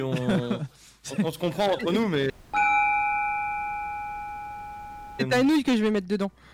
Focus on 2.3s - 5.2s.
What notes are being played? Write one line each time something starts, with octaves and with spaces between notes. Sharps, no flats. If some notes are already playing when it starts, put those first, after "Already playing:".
G#5 E6 F#6 D7 D#7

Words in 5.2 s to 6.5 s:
C'est ta nouille que je vais mettre dedans.